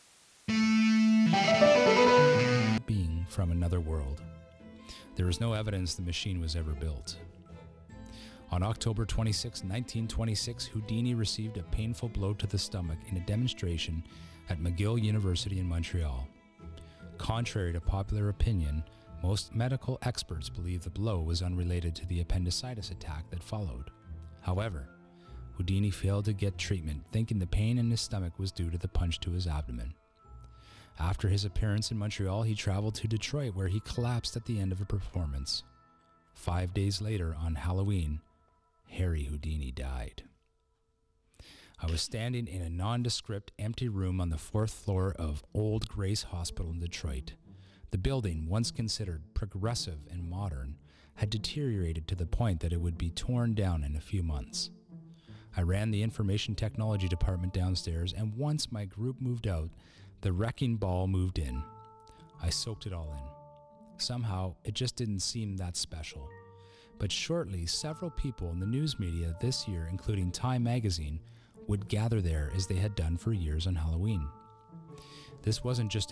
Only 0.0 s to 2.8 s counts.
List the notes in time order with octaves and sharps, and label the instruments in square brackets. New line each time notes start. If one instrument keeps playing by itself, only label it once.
[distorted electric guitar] A3
E3
[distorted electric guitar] G3 [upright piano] G5
[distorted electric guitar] A3
[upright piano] E5
[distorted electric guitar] A3
[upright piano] D5
[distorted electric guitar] D4
[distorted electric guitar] B3 [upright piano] B4
[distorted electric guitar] G3 [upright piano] A4
[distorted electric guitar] B3 [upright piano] B4
[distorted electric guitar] B3 [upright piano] B4
[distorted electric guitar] D3
A2
B2
A2